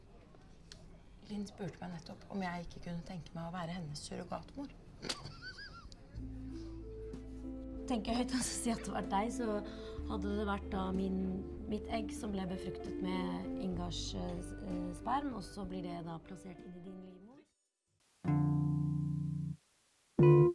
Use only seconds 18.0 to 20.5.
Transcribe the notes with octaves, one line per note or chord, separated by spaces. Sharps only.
F2 D3
D#2 D3 F4 B4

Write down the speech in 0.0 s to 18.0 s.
Linn spurte meg nettopp om jeg ikke kunne tenke meg å være hennes surrogatmor. Tenker jeg høyt og si at det var deg, så hadde det vært da min, mitt egg som ble befruktet med Ingars eh, sperm, og så blir det da plassert inn i din livmor.